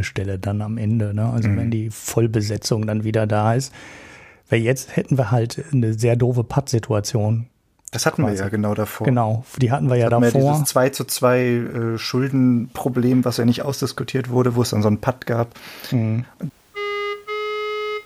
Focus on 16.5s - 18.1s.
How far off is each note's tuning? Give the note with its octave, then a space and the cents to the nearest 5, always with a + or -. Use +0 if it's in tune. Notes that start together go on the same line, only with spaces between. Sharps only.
G#4 -25
G#4 +30